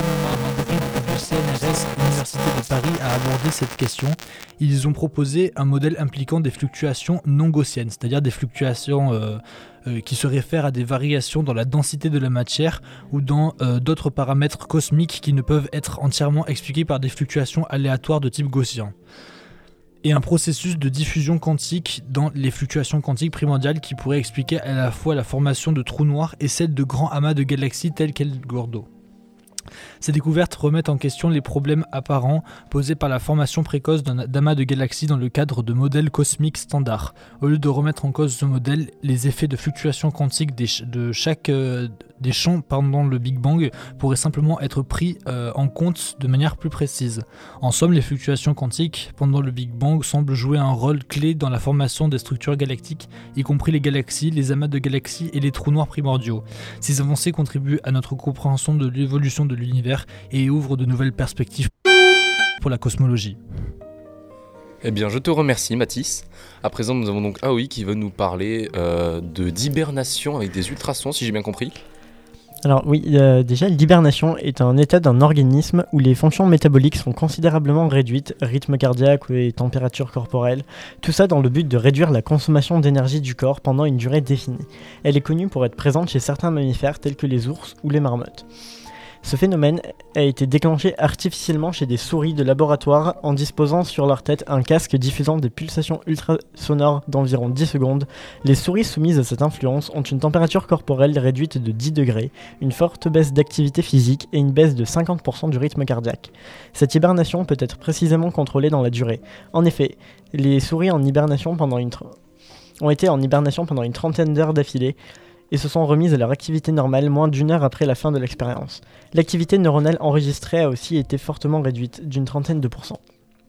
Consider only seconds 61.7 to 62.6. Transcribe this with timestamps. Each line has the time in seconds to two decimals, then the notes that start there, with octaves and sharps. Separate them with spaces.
61.85 F#4 G5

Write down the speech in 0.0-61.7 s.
CNRS, Université de Paris, a abordé cette question. Ils ont proposé un modèle impliquant des fluctuations non gaussiennes, c'est-à-dire des fluctuations euh, euh, qui se réfèrent à des variations dans la densité de la matière ou dans euh, d'autres paramètres cosmiques qui ne peuvent être entièrement expliqués par des fluctuations aléatoires de type gaussien et un processus de diffusion quantique dans les fluctuations quantiques primordiales qui pourrait expliquer à la fois la formation de trous noirs et celle de grands amas de galaxies tels qu'El Gordo. Ces découvertes remettent en question les problèmes apparents posés par la formation précoce d'un d'amas de galaxies dans le cadre de modèles cosmiques standards. Au lieu de remettre en cause ce modèle, les effets de fluctuations quantiques de chaque euh, des champs pendant le Big Bang pourraient simplement être pris euh, en compte de manière plus précise. En somme, les fluctuations quantiques pendant le Big Bang semblent jouer un rôle clé dans la formation des structures galactiques, y compris les galaxies, les amas de galaxies et les trous noirs primordiaux. Ces avancées contribuent à notre compréhension de l'évolution de l'univers et ouvrent de nouvelles perspectives